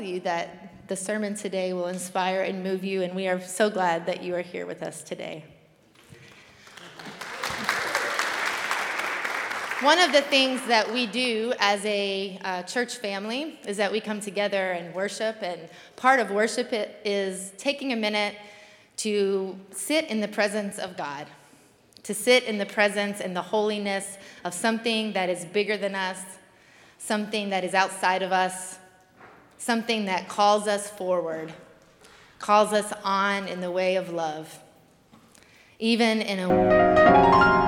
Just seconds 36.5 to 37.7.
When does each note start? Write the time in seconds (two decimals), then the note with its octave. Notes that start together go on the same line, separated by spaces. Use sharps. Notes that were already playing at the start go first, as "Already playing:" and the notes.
Already playing: G#2 F#3 C4
36.70 D#5
36.79 F5
36.96 D#5
37.05 F2 C3 F#3 C#4 F5
37.14 G#5
37.23 A#5
37.32 C6
37.41 F6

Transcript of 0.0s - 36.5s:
you that the sermon today will inspire and move you, and we are so glad that you are here with us today. One of the things that we do as a uh, church family is that we come together and worship, and part of worship is taking a minute to sit in the presence of God, to sit in the presence and the holiness of something that is bigger than us, something that is outside of us, something that calls us forward, calls us on in the way of love, even in a